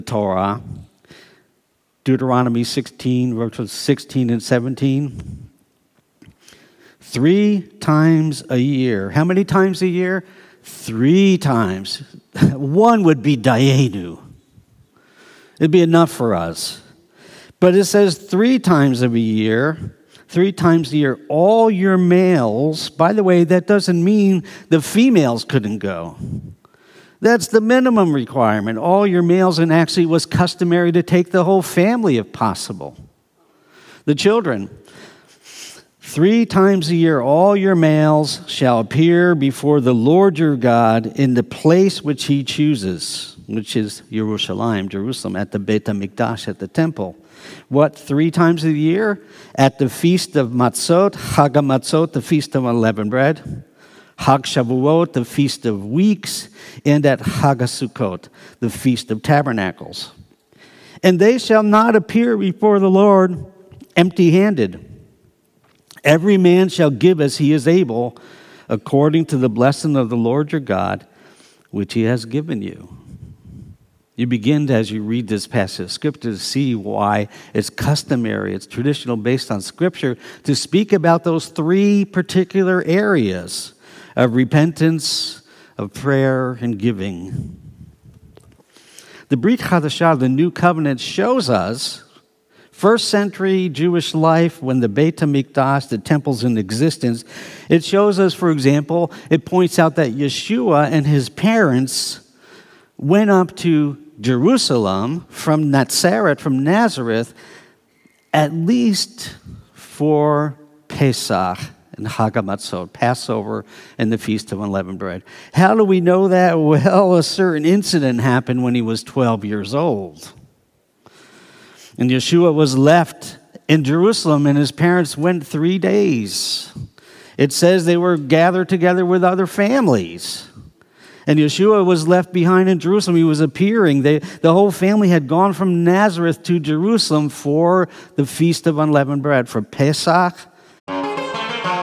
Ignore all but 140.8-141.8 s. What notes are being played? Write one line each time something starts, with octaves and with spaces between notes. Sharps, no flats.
F#2
G#4
C5
A3
A#3
F3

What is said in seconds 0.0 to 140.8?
Torah. Deuteronomy 16, verses 16 and 17. Three times a year. How many times a year? Three times. One would be Dayenu. It'd be enough for us. But it says three times of a year, three times a year, all your males, by the way, that doesn't mean the females couldn't go. That's the minimum requirement. All your males, and actually was customary to take the whole family if possible. The children. Three times a year, all your males shall appear before the Lord your God in the place which he chooses, which is Jerusalem, Jerusalem, at the Beit HaMikdash, at the temple. What, three times a year? At the feast of Matzot, Chag Matzot, the feast of unleavened bread, Hag Shavuot, the feast of weeks, and at Sukkot, the feast of tabernacles. And they shall not appear before the Lord empty handed. Every man shall give as he is able, according to the blessing of the Lord your God, which he has given you. You begin to, as you read this passage of Scripture to see why it's customary, it's traditional based on Scripture to speak about those three particular areas of repentance, of prayer, and giving. The Brit Chadashah, the New Covenant, shows us first century Jewish life when the Beit HaMikdash, the temple's in existence. It shows us, for example, it points out that Yeshua and his parents went up to Jerusalem from Nazareth, from Nazareth, at least for Pesach and Hagamatzot, Passover and the Feast of Unleavened Bread. How do we know that? Well, a certain incident happened when he was 12 years old. And Yeshua was left in Jerusalem, and his parents went three days. It says they were gathered together with other families. And Yeshua was left behind in Jerusalem. He was appearing. They, the whole family had gone from Nazareth to Jerusalem for the Feast of Unleavened Bread, for Pesach